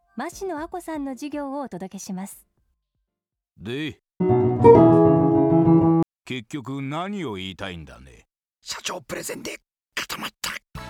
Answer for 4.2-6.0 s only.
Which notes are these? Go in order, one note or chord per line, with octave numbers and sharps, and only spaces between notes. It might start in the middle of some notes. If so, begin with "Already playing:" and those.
Already playing: F#3 D#4
B2
B2
B2 A#4
E3 E4 G#4
E3
C#3
C#3
C#3
E3
E3
E3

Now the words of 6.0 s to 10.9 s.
結局何を言いたいんだね？社長プレゼンで固まった。